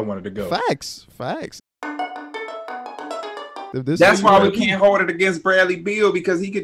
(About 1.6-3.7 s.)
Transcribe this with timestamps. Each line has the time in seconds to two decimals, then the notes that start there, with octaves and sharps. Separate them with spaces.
1.83 D4
1.99 F#5
2.16 D4
2.34 A4
2.48 E5
2.68 B3
2.86 G#5
2.99 D3
3.11 E5
3.23 G#4
3.37 D5
3.56 G4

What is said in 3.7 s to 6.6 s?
If this That's why we what- can't hold it against Bradley Beal because he could